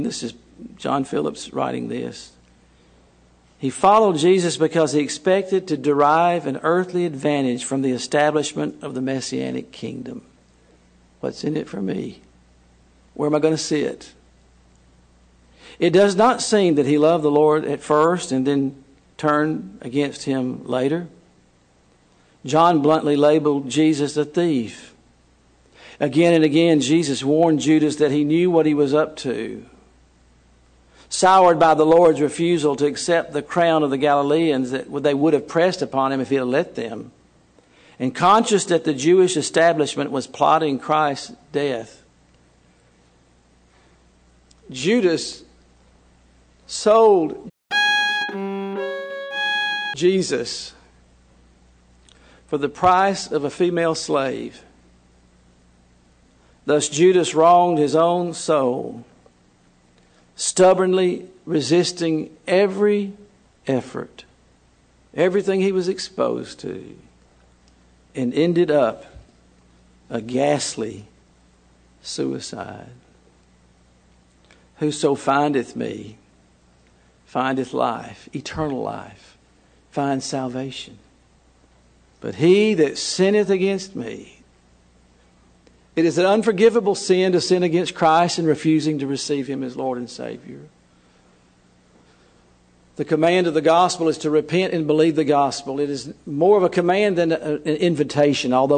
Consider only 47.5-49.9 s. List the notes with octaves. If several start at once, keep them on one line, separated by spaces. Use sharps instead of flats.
G#5
G3
C#5
G#5